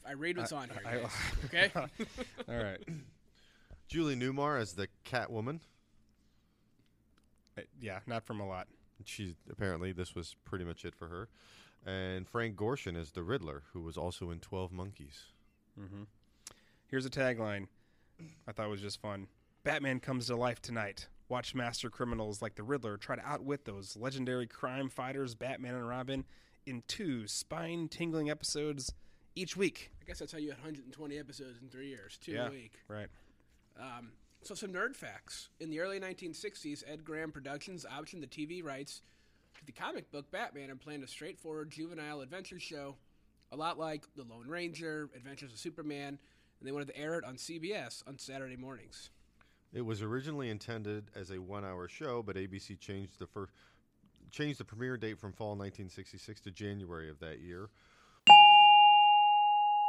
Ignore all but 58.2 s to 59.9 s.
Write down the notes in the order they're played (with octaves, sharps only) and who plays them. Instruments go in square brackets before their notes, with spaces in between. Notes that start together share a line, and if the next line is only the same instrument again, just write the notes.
[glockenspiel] G#5 F7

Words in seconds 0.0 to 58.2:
I read what's on here. I- guys, okay. All right. Julie Newmar as the Catwoman. Uh, yeah, not from a lot. She's apparently this was pretty much it for her, and Frank Gorshin as the Riddler, who was also in Twelve Monkeys. Here's a tagline I thought it was just fun. Batman comes to life tonight. Watch master criminals like the Riddler try to outwit those legendary crime fighters, Batman and Robin, in two spine tingling episodes each week. I guess that's how you had 120 episodes in three years, two yeah. a week. Right. Um, so some nerd facts. In the early 1960s, Ed Graham Productions optioned the TV rights to the comic book Batman and planned a straightforward juvenile adventure show, a lot like The Lone Ranger, Adventures of Superman, and they wanted to air it on CBS on Saturday mornings. It was originally intended as a one-hour show, but ABC changed the first changed the premiere date from fall 1966 to January of that year.